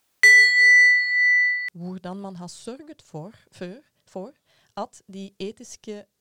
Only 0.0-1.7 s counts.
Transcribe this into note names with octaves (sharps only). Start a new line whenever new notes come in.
B6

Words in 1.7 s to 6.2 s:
hvordan man har sørget for, for, for at de etiske